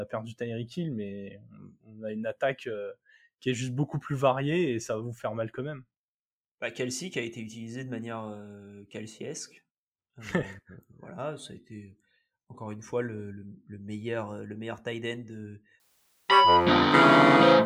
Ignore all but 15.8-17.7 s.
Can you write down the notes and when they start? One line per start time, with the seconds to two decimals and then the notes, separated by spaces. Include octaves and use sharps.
16.31 G3 C#5 B5
16.47 F2
16.68 D3 B3
16.93 C#3 E3
17.40 A2 C5